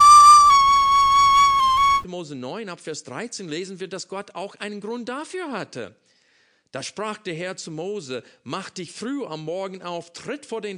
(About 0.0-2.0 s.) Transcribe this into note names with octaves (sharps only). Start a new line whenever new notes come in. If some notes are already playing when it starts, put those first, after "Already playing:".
Already playing: D6
C#6
C6
C#6